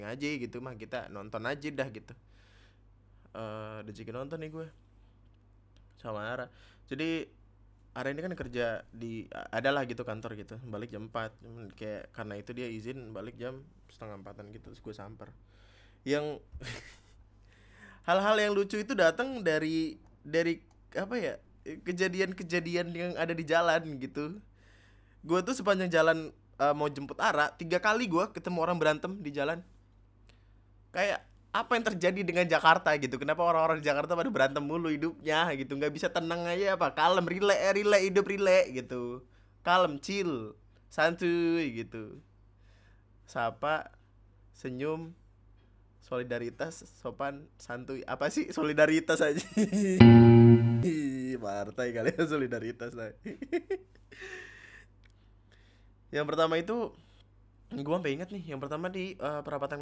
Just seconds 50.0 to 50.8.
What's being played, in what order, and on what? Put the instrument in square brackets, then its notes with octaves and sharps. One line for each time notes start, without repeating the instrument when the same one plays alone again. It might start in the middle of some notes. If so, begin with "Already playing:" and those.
[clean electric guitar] A#2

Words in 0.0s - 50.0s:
aja gitu mah kita nonton aja dah gitu. Uh, udah jadi nonton nih gue sama Ara. Jadi Ara ini kan kerja di adalah gitu kantor gitu balik jam 4 kayak karena itu dia izin balik jam setengah empatan gitu terus gue samper. Yang hal-hal yang lucu itu datang dari dari apa ya kejadian-kejadian yang ada di jalan gitu. Gue tuh sepanjang jalan uh, mau jemput Ara tiga kali gue ketemu orang berantem di jalan. Kayak apa yang terjadi dengan Jakarta gitu? Kenapa orang-orang di Jakarta pada berantem mulu hidupnya gitu? Nggak bisa tenang aja apa? Kalem rile eh, rile hidup rile gitu. Kalem chill santuy gitu. Sapa senyum solidaritas sopan santuy apa sih? Solidaritas aja